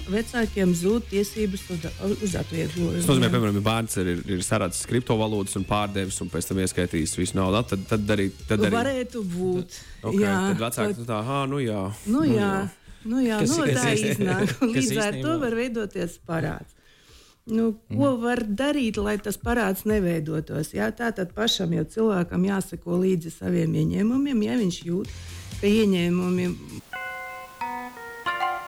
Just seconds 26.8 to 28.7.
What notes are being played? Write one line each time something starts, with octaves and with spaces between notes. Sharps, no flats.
C5 F#5
B3 A#5
A#4
F4 D5 F5 C6 F6 A6
F#5 G5 C6